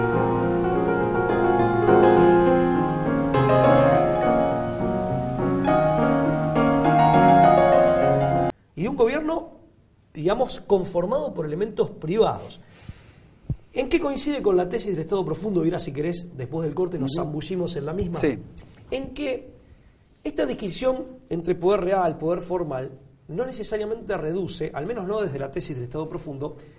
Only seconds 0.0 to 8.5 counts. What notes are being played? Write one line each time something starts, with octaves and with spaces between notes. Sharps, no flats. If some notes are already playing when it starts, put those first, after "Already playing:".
Already playing: A#2 F#4 A#4
F3 G#3 C4
F3
F#4
G#3 C#4 G#4
A#4
A#2 G#4 C5
F#4 A#4
G#3 C4 F4 G#4
F#4
A#2 F4
F#4
G#4
F3 G#3 C4 F#4 A#4
G#4 C5
F3
C4
D#3
A#3 C#4
C3 G#4 C5
C5 D#5
D#3 A#3 C#4 C#5 F5
C#5 F5
F3 D#5 F#5
G#5
A#3 C#4 D#5 F#5
A#2
F#3 A#3
C3
F#3 C#4
G#5
D#3 D#5 F#5
A#3 C#4
D#3
A#3 C#4
D#3 F5 G#5
F#5 A#5
F#3 A#3 C#4 F5 G#5
F5 G#5
F3 D#5 F#5
C#5 F5
C4 C5 D#5
C#5 F5
C#3 D#5 F#5
F5 G#5
F3 C4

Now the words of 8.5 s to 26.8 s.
y de un gobierno, digamos, conformado por elementos privados. ¿En qué coincide con la tesis del Estado profundo? Irá, si querés, después del corte nos zambullimos en la misma. Sí. En que esta distinción entre poder real, poder formal, no necesariamente reduce, al menos no desde la tesis del Estado profundo,